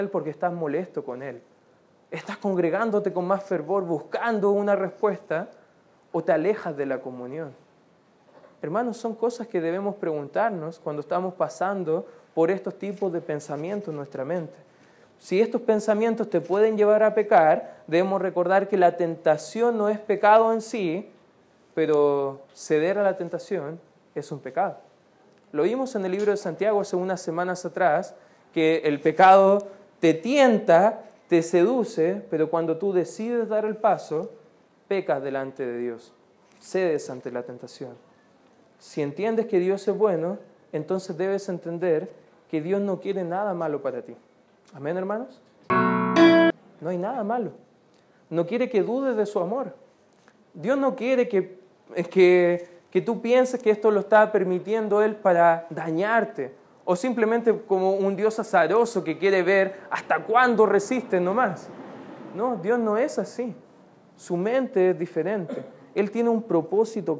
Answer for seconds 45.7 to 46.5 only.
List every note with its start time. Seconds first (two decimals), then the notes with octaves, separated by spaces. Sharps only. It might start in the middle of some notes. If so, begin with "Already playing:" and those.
Already playing: B2 F#3 A3
46.16 E4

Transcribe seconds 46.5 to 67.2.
No hay nada malo. No quiere que dudes de su amor. Dios no quiere que, que, que tú pienses que esto lo está permitiendo Él para dañarte o simplemente como un Dios azaroso que quiere ver hasta cuándo resiste nomás. No, Dios no es así. Su mente es diferente. Él tiene un propósito